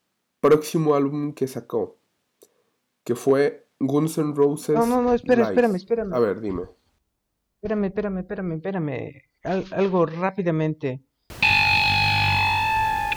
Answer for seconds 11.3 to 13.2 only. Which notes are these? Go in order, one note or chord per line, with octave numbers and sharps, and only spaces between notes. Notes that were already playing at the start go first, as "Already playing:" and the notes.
G#5 A5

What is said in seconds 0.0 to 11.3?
próximo álbum que sacó, que fue Guns N' Roses. No, no, no, espera, Live. espérame, espérame. A ver, dime. Espérame, espérame, espérame, espérame. Al- algo rápidamente.